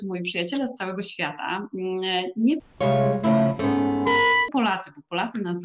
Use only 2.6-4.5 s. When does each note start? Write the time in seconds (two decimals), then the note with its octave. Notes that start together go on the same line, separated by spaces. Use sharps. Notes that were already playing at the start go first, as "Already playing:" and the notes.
2.81 C3 G3 G#3 F4 C#5
3.23 A#2 C#3 F3 A3 E4
3.59 G#2 A3 B3 C#4
4.07 A#4 B5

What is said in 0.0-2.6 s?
to moi przyjaciele z całego świata, mm, nie